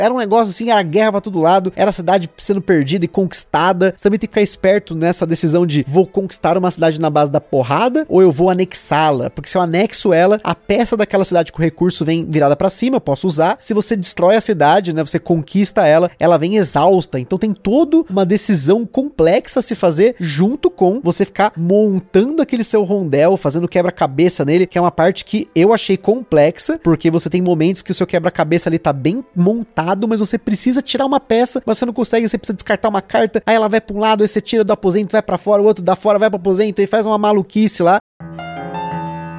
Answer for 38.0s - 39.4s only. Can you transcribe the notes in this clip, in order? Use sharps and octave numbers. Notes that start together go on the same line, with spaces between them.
E2
F5
C#3 F3 G5
A5
E2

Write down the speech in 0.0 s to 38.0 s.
Era um negócio assim, era guerra pra todo lado. Era a cidade sendo perdida e conquistada. Você também tem que ficar esperto nessa decisão de vou conquistar uma cidade na base da porrada ou eu vou anexá-la. Porque se eu anexo ela, a peça daquela cidade com recurso vem virada pra cima, posso usar. Se você destrói a cidade, né, você conquista ela, ela vem exausta. Então tem toda uma decisão complexa a se fazer junto com você ficar montando aquele seu rondel, fazendo quebra-cabeça nele, que é uma parte que eu achei complexa, porque você tem momentos que o seu quebra-cabeça ali tá bem montado, mas você precisa tirar uma peça, mas você não consegue, você precisa descartar uma carta, aí ela vai pra um lado, aí você tira do aposento, vai pra fora, o outro da fora vai pro aposento e faz uma maluquice lá.